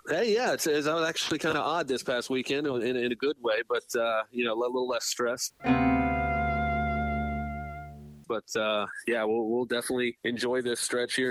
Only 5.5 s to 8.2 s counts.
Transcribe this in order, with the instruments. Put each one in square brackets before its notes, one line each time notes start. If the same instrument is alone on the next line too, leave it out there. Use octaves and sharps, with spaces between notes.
[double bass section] D2 [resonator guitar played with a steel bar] C3 B3 C4 [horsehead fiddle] F5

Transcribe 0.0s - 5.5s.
Hey, yeah, it's, it's was actually kind of odd this past weekend in, in a good way, but uh, you know, a little less stress.